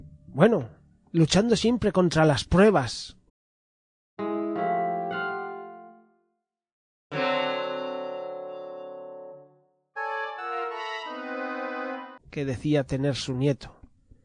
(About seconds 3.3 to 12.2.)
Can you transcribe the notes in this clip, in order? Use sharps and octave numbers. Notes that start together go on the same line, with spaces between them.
G#3 E4
F3 A3 E4 G4
F4 F5 F#5
D3 F#3 C4
A4 C#5 D5 G#5
F4 A#4 F#5 E6
A4 E5 A#5 B5 C#6
B3 C4 D#4 B4